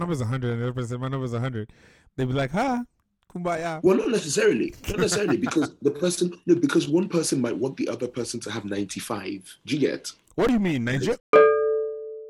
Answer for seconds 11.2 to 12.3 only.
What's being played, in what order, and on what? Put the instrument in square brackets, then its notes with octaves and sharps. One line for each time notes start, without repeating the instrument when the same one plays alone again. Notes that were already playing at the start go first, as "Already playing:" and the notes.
[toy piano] A4 D5